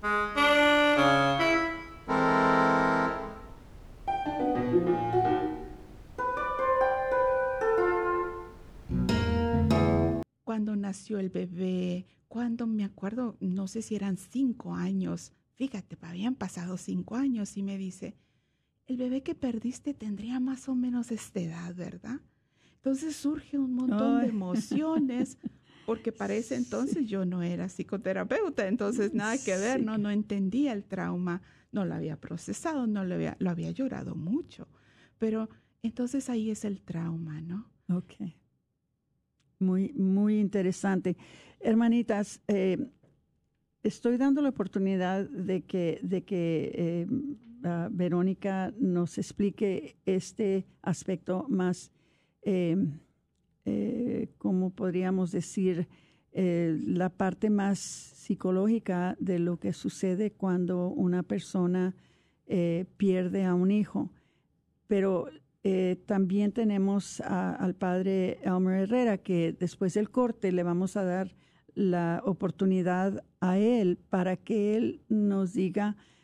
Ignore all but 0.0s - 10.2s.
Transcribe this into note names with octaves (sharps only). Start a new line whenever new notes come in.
G#3
D4
C#3
E4
E3 G#3 C4 E4 A4 A#4
G5
D4
B3
B2
F3
A#2
F#4
D#2
B4
D5
C5
G5
B4
A4
F4
B1 B2 F#3
E2 G#2 A#3
F2 D3 A3
E2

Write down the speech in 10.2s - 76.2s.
cuando nació el bebé, cuando me acuerdo, no sé si eran cinco años, fíjate, habían pasado cinco años y me dice, el bebé que perdiste tendría más o menos esta edad, ¿verdad? Entonces surge un montón de emociones, porque para ese entonces yo no era psicoterapeuta, entonces nada que ver, no, no entendía el trauma, no lo había procesado, no lo había, lo había llorado mucho, pero entonces ahí es el trauma, ¿no? Ok. Muy, muy interesante. Hermanitas, eh, estoy dando la oportunidad de que, de que eh, Verónica nos explique este aspecto más eh, eh, como podríamos decir, eh, la parte más psicológica de lo que sucede cuando una persona pierde a un hijo. Pero también tenemos al padre Elmer Herrera, que después del corte le vamos a dar la oportunidad a él para que él nos diga